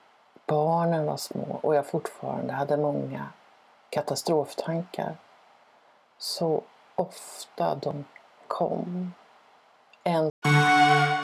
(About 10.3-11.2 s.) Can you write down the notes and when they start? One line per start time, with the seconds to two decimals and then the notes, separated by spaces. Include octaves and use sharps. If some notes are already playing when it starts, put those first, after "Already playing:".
10.44 D3 F#5 C#6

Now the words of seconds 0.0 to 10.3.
barnen var små och jag fortfarande hade många katastroftankar. Så ofta de kom. En